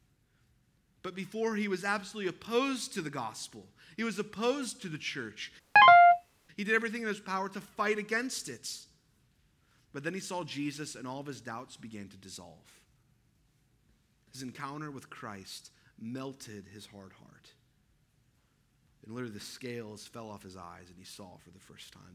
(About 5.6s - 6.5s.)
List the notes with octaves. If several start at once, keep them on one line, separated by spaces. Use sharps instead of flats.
G#5
C6
F5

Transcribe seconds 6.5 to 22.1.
He did everything in his power to fight against it. But then he saw Jesus, and all of his doubts began to dissolve. His encounter with Christ melted his hard heart. And literally, the scales fell off his eyes, and he saw for the first time